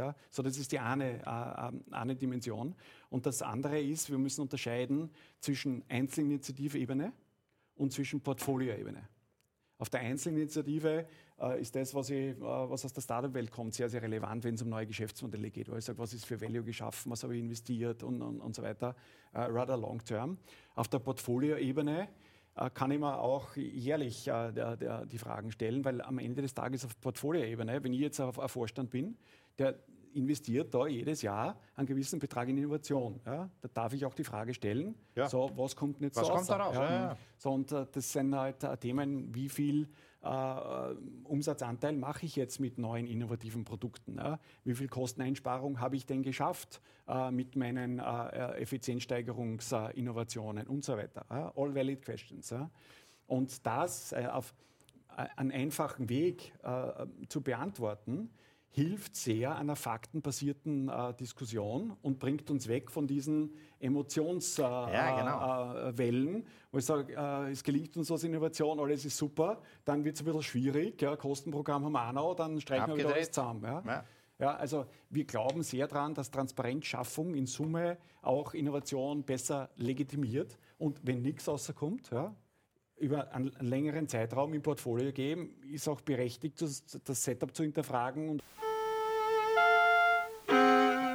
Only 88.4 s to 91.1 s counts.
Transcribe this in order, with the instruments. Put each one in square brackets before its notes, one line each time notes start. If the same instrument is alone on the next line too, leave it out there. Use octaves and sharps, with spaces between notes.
[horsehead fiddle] A4
[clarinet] F5
[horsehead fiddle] C4 F#5 [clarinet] G#4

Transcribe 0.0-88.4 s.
Ja? So, das ist die eine, äh, äh, eine Dimension. Und das andere ist, wir müssen unterscheiden zwischen Einzelinitiative-Ebene und zwischen Portfolio-Ebene. Auf der Einzelinitiative äh, ist das, was, ich, äh, was aus der Startup-Welt kommt, sehr, sehr relevant, wenn es um neue Geschäftsmodelle geht. Weil ich sage, was ist für Value geschaffen, was habe ich investiert und, und, und so weiter. Äh, rather long term. Auf der Portfolio-Ebene äh, kann ich mir auch jährlich äh, der, der, die Fragen stellen, weil am Ende des Tages auf Portfolio-Ebene, wenn ich jetzt auf, auf Vorstand bin, der investiert da jedes Jahr einen gewissen Betrag in Innovation. Ja? Da darf ich auch die Frage stellen, ja. so, was kommt jetzt was kommt daraus? Ja, so, und äh, das sind halt äh, Themen, wie viel äh, Umsatzanteil mache ich jetzt mit neuen innovativen Produkten? Wie viel Kosteneinsparung habe ich denn geschafft äh, mit meinen äh, Effizienzsteigerungsinnovationen und so weiter? All valid questions. Und das äh, auf einen einfachen Weg zu beantworten, hilft sehr einer faktenbasierten äh, Diskussion und bringt uns weg von diesen Emotionswellen, äh, ja, genau. äh, wo ich sage, äh, es gelingt uns als Innovation, alles ist super, dann wird es ein bisschen schwierig, ja, Kostenprogramm haben wir auch noch, dann streichen wir wieder alles zusammen. Ja. ja. Ja, also wir glauben sehr daran, dass Transparenzschaffung in Summe auch Innovation besser legitimiert. Und wenn nichts rauskommt, ja, über einen längeren Zeitraum im Portfolio geben, ist auch berechtigt, das Setup zu hinterfragen und